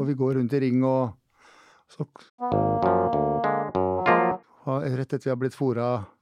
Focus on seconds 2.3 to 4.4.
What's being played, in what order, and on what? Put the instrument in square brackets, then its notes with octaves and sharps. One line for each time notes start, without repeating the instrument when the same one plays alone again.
[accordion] B3
[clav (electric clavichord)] G#1 [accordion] A#3
[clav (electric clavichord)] F#2 F3
D2
D3 G#3
F#2
[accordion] F#3
[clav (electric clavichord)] F3 A#3 F4 [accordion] G#3
[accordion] F#3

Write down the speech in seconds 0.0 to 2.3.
Og vi går rundt i ring og så